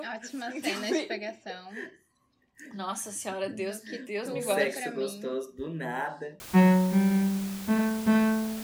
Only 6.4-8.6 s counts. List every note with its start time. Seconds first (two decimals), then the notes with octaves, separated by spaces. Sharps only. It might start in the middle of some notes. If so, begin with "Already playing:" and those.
6.54 F#3
6.91 G3
7.68 A3
8.07 A3